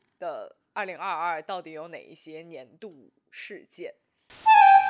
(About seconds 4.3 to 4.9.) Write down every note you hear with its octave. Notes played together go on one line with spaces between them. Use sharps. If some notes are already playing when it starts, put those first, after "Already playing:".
A5
G#5
G5